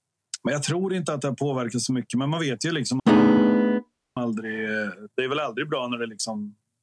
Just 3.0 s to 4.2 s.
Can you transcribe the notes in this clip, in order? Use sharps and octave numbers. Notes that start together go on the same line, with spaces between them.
A3 B3 D4 D#4 G#4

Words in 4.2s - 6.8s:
aldrig. Det är väl aldrig bra när det liksom